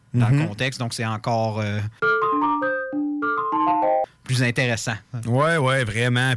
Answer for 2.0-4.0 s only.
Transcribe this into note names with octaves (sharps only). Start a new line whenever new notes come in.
A4 D6 F6
C6 D#6
D4
A#5 D6
C5 D#6 G6
D4
A4 D6 F6
C6 D#6
D#4 A5 C6
F5 A5
C5 D#5 G5